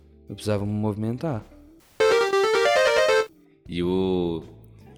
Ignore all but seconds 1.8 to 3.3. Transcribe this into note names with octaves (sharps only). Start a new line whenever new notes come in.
A4 C5
G4 A#4
G4
G4
A4
G4 A#4
D5 F5
C5 D#5
A#4 D5
C5 D#5
A4 C5